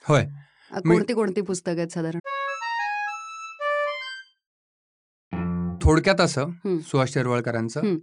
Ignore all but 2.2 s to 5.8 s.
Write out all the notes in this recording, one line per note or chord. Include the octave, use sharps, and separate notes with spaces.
C#5
E6
A#5
G#5
E6
D5
C6
G6
F2